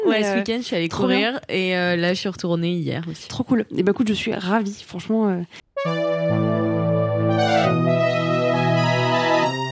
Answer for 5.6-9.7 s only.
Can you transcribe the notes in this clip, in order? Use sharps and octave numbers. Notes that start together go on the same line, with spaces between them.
C#5
E3 D5
E3
A2
A2
A2
A2
A2
G5
F#5
E3
F5
E5
B2 D#5
B2 E5
E5
B2 D#5
B2 E5
B2 G#5
B2 B5
A#5
B2
A5
B2
B5
C3 A#5